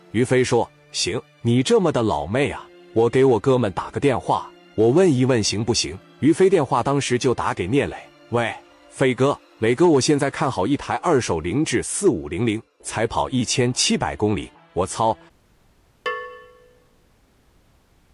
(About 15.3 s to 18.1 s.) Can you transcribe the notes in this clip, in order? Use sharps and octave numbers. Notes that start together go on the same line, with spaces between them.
A4 B4 C#6 A6 C7